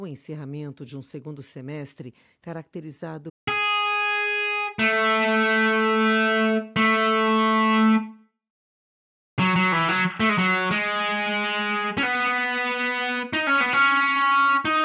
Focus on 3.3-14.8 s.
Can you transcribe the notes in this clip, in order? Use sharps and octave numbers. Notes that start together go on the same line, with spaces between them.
G#4
A3
A3
F#3
F#3
E3
F#3
A3
G#3
F#3
G#3
C#4
B3
D#4
C#4
B3
C#4
D#4